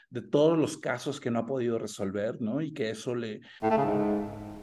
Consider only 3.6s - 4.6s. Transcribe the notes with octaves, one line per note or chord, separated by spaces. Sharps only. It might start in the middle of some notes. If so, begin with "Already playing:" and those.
A2
A3
C#3
G#2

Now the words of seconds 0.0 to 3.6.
de todos los casos que no ha podido resolver, ¿no? Y que eso le,